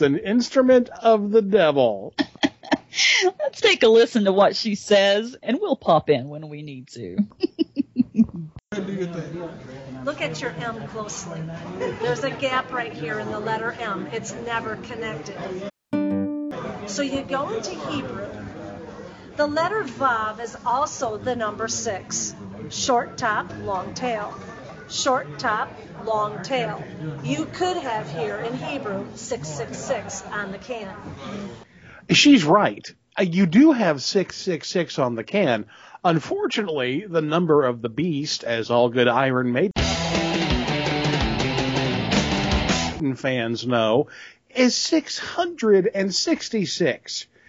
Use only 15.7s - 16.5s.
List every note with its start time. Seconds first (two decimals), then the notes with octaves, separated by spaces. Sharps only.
15.93 G3 D4
16.10 G2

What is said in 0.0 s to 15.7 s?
an instrument of the devil. Let's take a listen to what she says, and we'll pop in when we need to. Look at your M closely. There's a gap right here in the letter M. It's never connected.